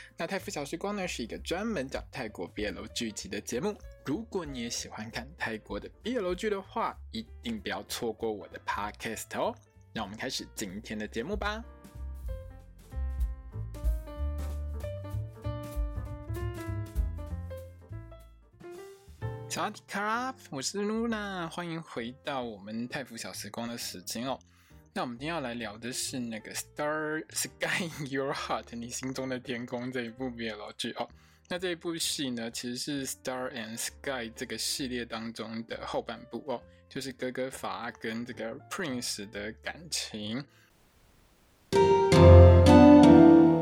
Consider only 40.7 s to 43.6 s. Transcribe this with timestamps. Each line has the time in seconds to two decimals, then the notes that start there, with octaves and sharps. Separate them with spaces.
41.72 G4 A#4
42.12 F2 C3 F3
42.66 B3 D4 F#5 A5
43.03 E3 A3 A#3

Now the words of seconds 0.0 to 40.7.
那泰腐小时光呢，是一个专门讲泰国 BL 剧集的节目。如果你也喜欢看泰国的 BL 剧的话，一定不要错过我的 Podcast 哦。让我们开始今天的节目吧。萨瓦迪卡，我是 Luna，欢迎回到我们泰腐小时光的时间哦。那我们今天要来聊的是那个《Star Sky in Your Heart》你心中的天空这一部 BL 剧哦。那这一部戏呢，其实是《Star and Sky》这个系列当中的后半部哦，就是哥哥法跟这个 Prince 的感情。